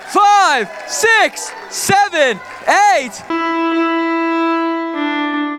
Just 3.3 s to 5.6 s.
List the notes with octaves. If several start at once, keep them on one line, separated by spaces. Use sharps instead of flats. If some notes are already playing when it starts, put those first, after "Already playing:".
Already playing: E4
E4
D4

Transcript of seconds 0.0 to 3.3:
five, six, seven, eight,